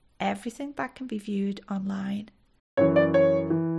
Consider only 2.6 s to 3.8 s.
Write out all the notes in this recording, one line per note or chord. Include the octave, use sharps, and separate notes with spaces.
F#2 E3 C#5
D5
C#5
E3